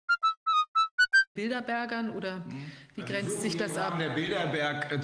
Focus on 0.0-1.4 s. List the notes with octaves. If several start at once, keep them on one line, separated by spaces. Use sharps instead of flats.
F6
E6
E6
D#6
E6
F#6
G6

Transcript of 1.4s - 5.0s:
Bilderbergern oder wie also grenzt sich das ab? der Bilderberg